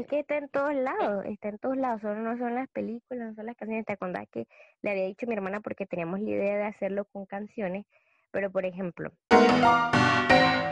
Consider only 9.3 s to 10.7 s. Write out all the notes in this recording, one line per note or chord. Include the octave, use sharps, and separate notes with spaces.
G#3 A3 B3 A#4 F#5
A1 B3
F5 A#5 D6
G2 B2 D3
G#1 E2 C4 F#5 A#6 D7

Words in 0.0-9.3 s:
Es que está en todos lados, está en todos lados, solo no son las películas, no son las canciones. Te acordás que le había dicho a mi hermana porque teníamos la idea de hacerlo con canciones, pero por ejemplo,